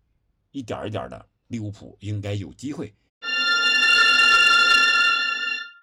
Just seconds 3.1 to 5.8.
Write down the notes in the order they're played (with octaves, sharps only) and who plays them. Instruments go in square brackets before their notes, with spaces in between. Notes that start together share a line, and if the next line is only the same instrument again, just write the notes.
[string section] F6 A6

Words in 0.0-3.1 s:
一点一点的，利物浦应该有机会，